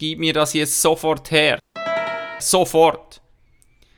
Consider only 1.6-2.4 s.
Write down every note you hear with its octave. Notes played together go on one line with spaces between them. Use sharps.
E5
E4
A#4
A#4